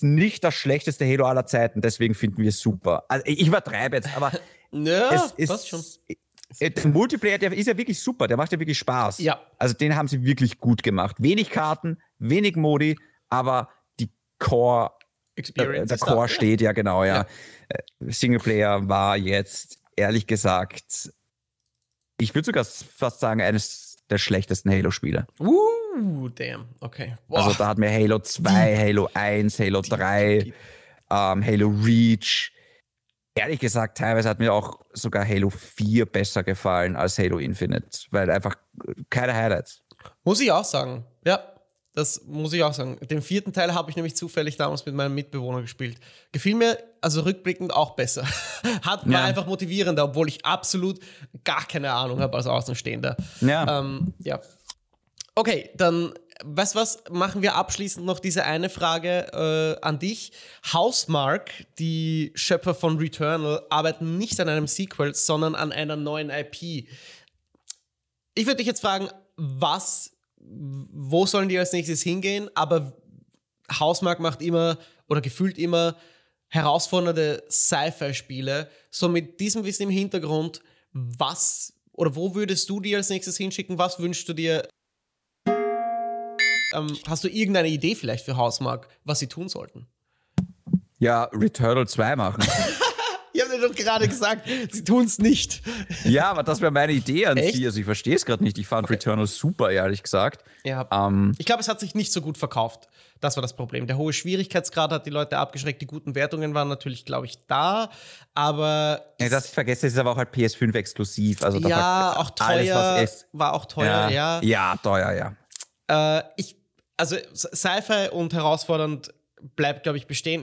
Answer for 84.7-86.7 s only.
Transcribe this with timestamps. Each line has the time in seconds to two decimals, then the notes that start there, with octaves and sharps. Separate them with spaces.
85.46 A#3 G#4 F5
86.39 A6 C7 C#7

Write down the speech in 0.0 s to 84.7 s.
nicht das schlechteste Halo aller Zeiten, deswegen finden wir es super. Also ich übertreibe jetzt, aber ja, es ist schon. Äh, der Multiplayer, der ist ja wirklich super, der macht ja wirklich Spaß. Ja. Also den haben sie wirklich gut gemacht. Wenig Karten, wenig Modi, aber die Core, Experience äh, der Core da. steht ja genau, ja. ja. Äh, Singleplayer war jetzt, ehrlich gesagt, ich würde sogar fast sagen, eines der schlechtesten Halo-Spiele. Uh, damn, okay. Boah. Also da hat mir Halo 2, Halo 1, Halo 3, ähm, Halo Reach, ehrlich gesagt, teilweise hat mir auch sogar Halo 4 besser gefallen als Halo Infinite, weil einfach keine Highlights. Muss ich auch sagen. Ja, das muss ich auch sagen. Den vierten Teil habe ich nämlich zufällig damals mit meinem Mitbewohner gespielt. Gefiel mir also rückblickend auch besser. Hat war ja. einfach motivierender, obwohl ich absolut gar keine Ahnung habe als Außenstehender. Ja. Ähm, ja. Okay, dann weißt was, machen wir abschließend noch diese eine Frage äh, an dich. Housemark, die Schöpfer von Returnal, arbeiten nicht an einem Sequel, sondern an einer neuen IP. Ich würde dich jetzt fragen, was, wo sollen die als nächstes hingehen? Aber Housemark macht immer oder gefühlt immer herausfordernde Sci-Fi-Spiele. So mit diesem Wissen im Hintergrund, was oder wo würdest du dir als nächstes hinschicken? Was wünschst du dir?